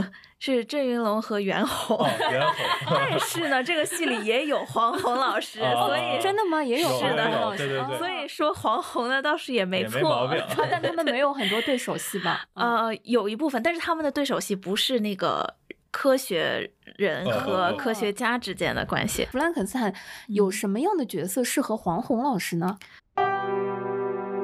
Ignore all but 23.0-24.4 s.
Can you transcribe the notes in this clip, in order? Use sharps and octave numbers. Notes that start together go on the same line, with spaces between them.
B2 G3 G4